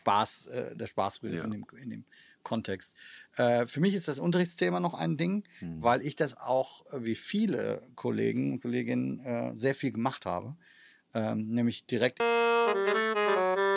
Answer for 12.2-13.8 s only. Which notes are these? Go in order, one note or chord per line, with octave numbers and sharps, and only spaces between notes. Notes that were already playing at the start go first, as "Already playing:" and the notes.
Already playing: A#3
G#3
G3
G#3
A3
G#3
G3
F#3
G3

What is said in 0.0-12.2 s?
Spaß, äh, der Spaßbegriff Ja. in, dem, in dem Kontext. Äh, für mich ist das Unterrichtsthema noch ein Ding, Hm. weil ich das auch äh, wie viele Kollegen und Kolleginnen äh, sehr viel gemacht habe. Ähm, nämlich direkt